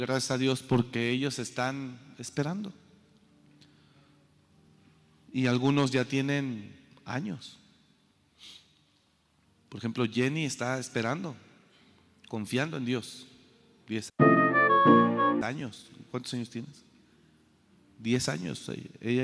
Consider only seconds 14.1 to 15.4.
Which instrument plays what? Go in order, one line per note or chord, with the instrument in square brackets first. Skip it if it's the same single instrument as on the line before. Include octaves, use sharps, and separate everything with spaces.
[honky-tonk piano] C3 F3 A3 C#4 E4 [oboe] D#5
[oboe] D#5
D5
C#5
[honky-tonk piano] A#2 F3 A#3 D4
[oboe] C#5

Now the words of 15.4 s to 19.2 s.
años. ¿Cuántos años tienes? Diez años. Ella